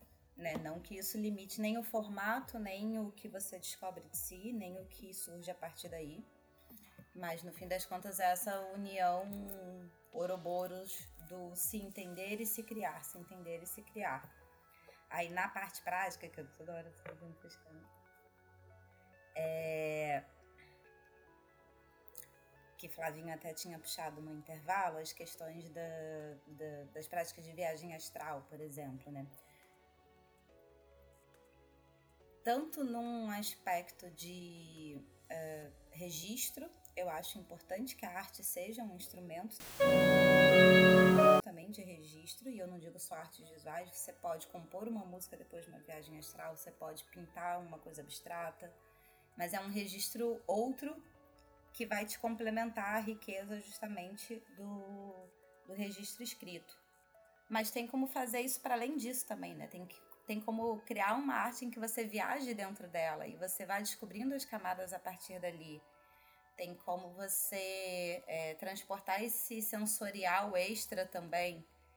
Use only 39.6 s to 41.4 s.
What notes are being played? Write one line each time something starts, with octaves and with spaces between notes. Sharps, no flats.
F2 D3 F#3 B3 C#5
D2 C#3 F#3
D3 F#3 D#5